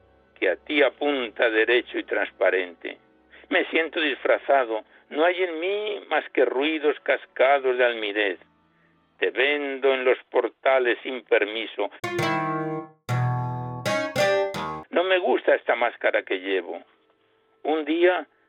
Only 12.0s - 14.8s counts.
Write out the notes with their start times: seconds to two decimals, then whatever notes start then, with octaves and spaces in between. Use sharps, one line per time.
12.04 F4
12.19 D#3 E4
13.09 E2 B2
13.86 C#4 D#4
14.16 C4 D4 G4
14.54 D#2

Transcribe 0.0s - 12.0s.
que a ti apunta derecho y transparente. Me siento disfrazado, no hay en mí más que ruidos cascados de almirez. Te vendo en los portales sin permiso,